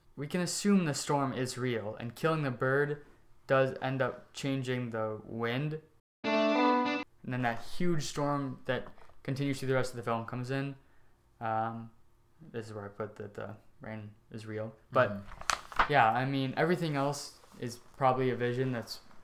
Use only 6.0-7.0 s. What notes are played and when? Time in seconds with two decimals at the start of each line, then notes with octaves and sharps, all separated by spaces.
6.25 A3 D4
6.55 B3
6.86 D4